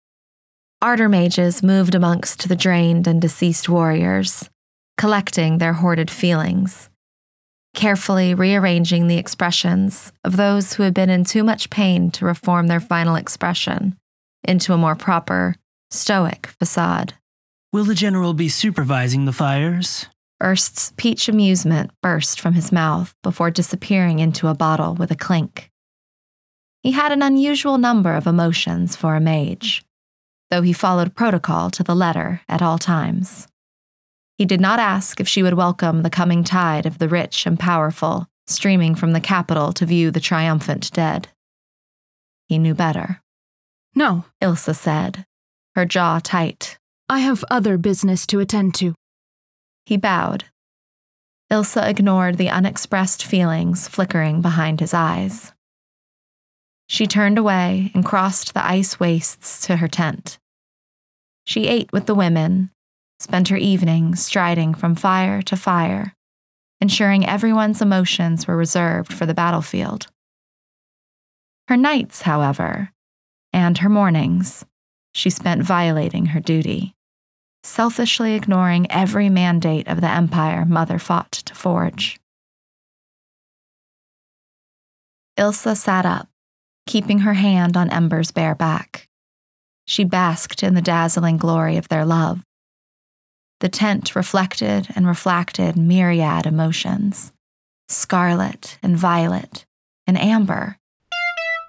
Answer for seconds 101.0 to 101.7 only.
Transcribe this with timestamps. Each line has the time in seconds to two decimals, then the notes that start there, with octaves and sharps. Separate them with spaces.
101.12 F5
101.37 E5